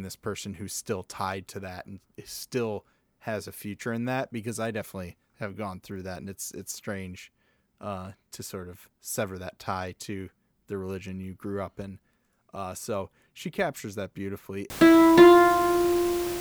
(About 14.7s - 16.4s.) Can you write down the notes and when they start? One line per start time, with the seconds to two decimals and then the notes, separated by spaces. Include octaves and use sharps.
14.81 E4
15.18 F4